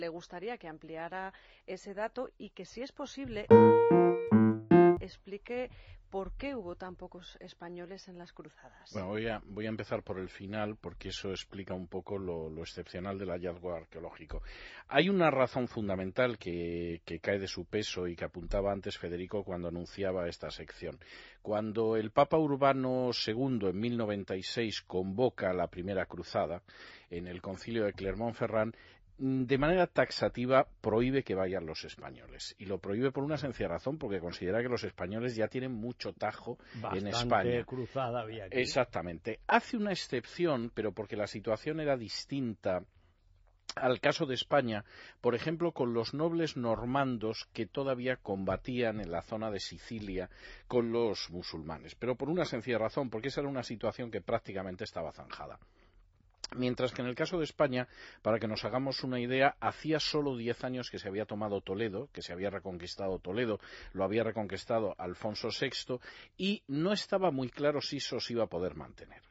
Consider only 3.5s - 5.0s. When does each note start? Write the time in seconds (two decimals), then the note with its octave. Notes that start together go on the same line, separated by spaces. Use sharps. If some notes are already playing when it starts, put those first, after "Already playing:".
3.51 A2 A#4
3.91 F3
4.32 A2
4.71 F3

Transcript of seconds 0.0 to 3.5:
le gustaría que ampliara ese dato y que si es posible